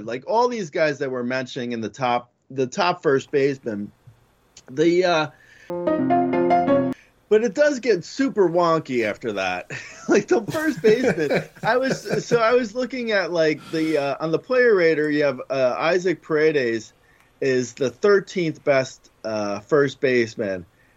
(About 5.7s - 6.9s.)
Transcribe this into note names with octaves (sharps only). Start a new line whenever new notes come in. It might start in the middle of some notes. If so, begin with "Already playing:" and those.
Already playing: F3
D#4 D#5
C3
F4 F5
F3 F4 F5
F4 F5
C3 C#4 C#5